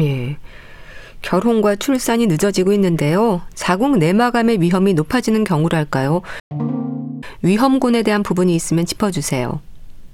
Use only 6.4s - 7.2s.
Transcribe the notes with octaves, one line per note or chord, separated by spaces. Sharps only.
D3
A#3
C4